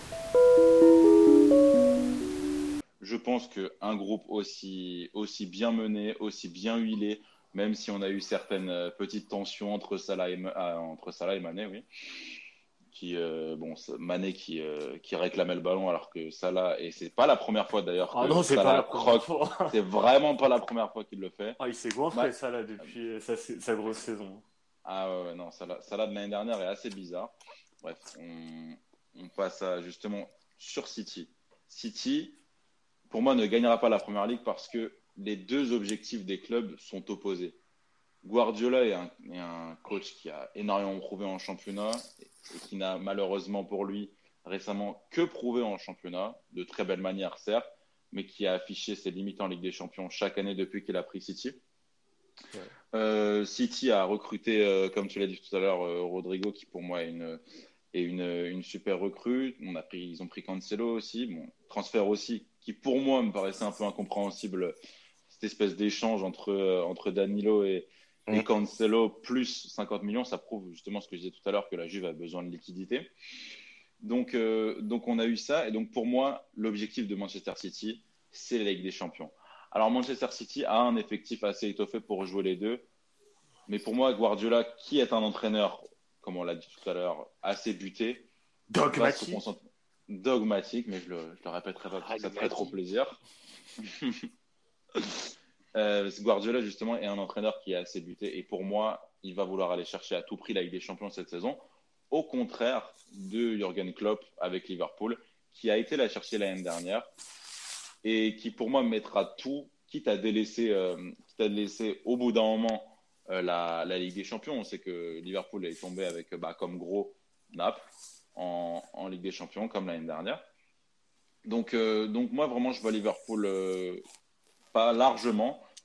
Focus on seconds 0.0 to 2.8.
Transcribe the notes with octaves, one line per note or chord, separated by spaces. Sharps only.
E5
B4
E4
E4
G#4
D4
C#5
B3
D4
F#4
D4